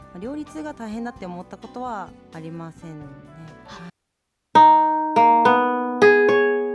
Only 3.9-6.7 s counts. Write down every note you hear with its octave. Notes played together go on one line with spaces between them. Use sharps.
D#4
A#3
B3
G#4
C#5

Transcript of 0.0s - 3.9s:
まあ、両立が大変だって思ったことはありません